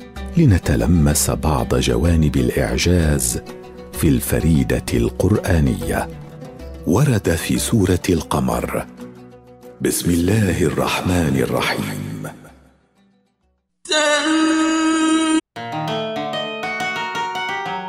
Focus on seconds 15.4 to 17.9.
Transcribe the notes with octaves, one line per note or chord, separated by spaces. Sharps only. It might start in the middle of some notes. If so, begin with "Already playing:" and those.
A#2
D#3
A3
D3
D#5
F#4
F#4
A#4
A#4
F#5
G4
F#3